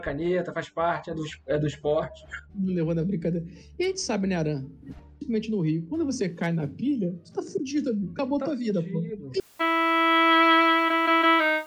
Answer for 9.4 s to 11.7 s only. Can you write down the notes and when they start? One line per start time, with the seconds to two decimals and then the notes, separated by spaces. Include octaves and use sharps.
9.61 E4
10.90 E4
11.07 E4
11.23 E4
11.40 D#4